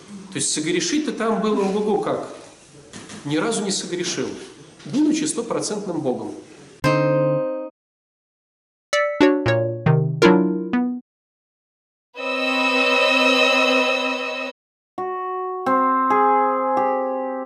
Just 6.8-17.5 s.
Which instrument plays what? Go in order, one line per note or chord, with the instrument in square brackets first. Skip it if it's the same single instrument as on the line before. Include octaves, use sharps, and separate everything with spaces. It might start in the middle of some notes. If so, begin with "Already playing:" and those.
[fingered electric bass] D3 [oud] C4 [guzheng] D#4 C5
[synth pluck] D5 E6 B6 C#7
D4 F#4 C#5
A#2 C#5
C3 D#3
F#3 D4 E4 F4 A#4
B3
[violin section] C4 B4 C#5 D#5 E6
[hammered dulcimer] F#4
C4
G#4
G4